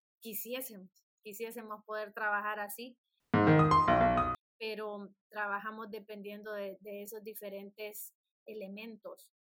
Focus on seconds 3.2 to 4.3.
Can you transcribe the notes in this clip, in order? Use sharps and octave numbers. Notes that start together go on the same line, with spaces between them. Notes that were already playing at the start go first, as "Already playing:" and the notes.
G#2
D#3
D#6
C6
B1
B1
D#6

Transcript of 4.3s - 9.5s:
pero trabajamos dependiendo de, esos diferentes elementos.